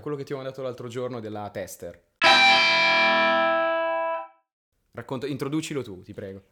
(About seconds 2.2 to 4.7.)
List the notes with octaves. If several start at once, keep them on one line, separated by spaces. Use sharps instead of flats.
E4 G5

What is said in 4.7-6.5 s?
Racconta, introducilo tu, ti prego.